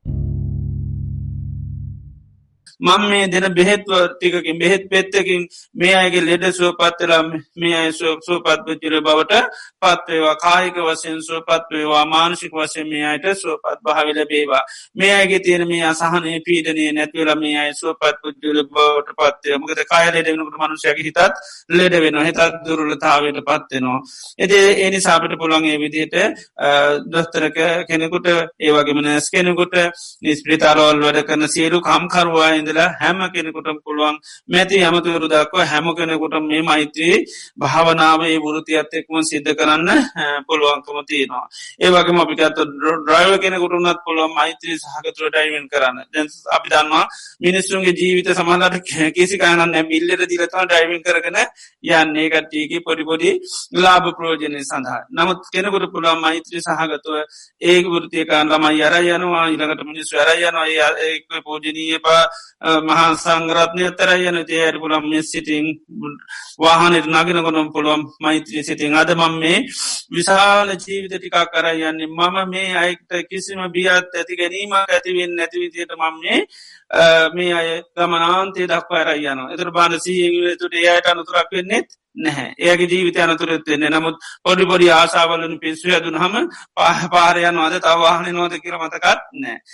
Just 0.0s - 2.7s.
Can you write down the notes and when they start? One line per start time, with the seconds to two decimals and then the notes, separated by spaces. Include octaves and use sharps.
0.05 G1 C#2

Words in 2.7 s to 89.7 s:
මං මේ දෙන බෙහෙත්ව ටිකකින් බෙහෙත් පෙත්තකින් මේ අයගේ ලෙඩ සුවපත්තලා මේ අය සුවපත්පචිර බවට පත්වේවා කායික වසයෙන් සුවපත්වේවා මානසික වසය මේ අයට සුවපත් භාවිල බේවා මේ අයගේ තියෙන මේ අසහනය පීඩනය නැතිවල මේ අය සුවපත් පුද්ජුල බව බවට පත්තය මකද කාය ලෙඩෙනකට මනුෂයගේ හිතත් ලෙඩ වෙන හිතත් දුරලතාවට පත්වෙනවා. එති ඒනි සාපට පුළන්ගේ විදියට දොස්තරක කෙනෙකුට ඒවගේම නැස් කෙනෙකුට නිස්ප්‍රිතාරවල් වැඩ කරන සියලු කම්කරවා ඉඳලා හැම කෙනෙකුටම් පුළුවන් මැති ඇමතුවරු දක්ව හැම කෙනෙකුට මේ මෛත්‍රී භාවනාවේ වෘති අත්තෙක්ම සිද්ධ කරන්න පුළුවන්කම තියෙනවා. ඒවගේ අපිකත් ඩ්‍රයිව කෙනෙකුටුනත් පුළුවන් මෛත්‍රී සහගතුර ඩයිවෙන් කරන්න දැ අපි දන්නවා මිනිස්සුන්ගේ ජීවිත සමහලට කිසි කානන්න මිල්ලට දිලතම ඩයිවින් කරගෙන යන්නේ. කට්ටියගේ පොඩිපොඩි ලාභ ප්‍රෝජනය සඳහා. නමුත් කෙනෙකුට පුළුවන් මෛත්‍රී සහගතුව ඒ වෘතියකාන් ළමයි අර යනවා. ඉළඟට මිනිස්සු අර යනවා. ඒක පෝජනීය පා මහා සංගරත්නය තර යන තේයට පුළම් මෙ සිටිං වාහනට නගෙන කොනම් පුළුවන් මෛත්‍රී සිටිං අද මම මේ විශාල ජීවිත ටිකා කර යන්නේ. මම මේ අයික්ට කිසිම බියත් ඇති ගැනීමක් ඇතිවෙන් නැතිවිදියට මම මේ Eh, මේ අය ගමනාන්තේ දක්වා ඇරයන එතර බාන සීතුට ඒයට අනතුරක් වෙන්නෙත් නැහැ. ඒගේ ජීවිත අනතුරත් වෙන්නේ නමුත් පොඩි පොඩි ආසාවලන පිස්සු ඇදුන හම පාහ පාරයන් අද තවාහන නොද කියර මතකත් නෑ